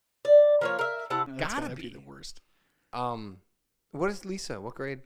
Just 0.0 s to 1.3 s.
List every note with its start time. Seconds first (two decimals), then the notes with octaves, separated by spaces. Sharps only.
0.25 D5
0.61 F3 A#3 C#5
0.79 A#4 E5
1.10 C3 E4 F#5 A5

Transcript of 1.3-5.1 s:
Yeah, Gotta gotta be be. the worst. Um, what is Lisa? What grade?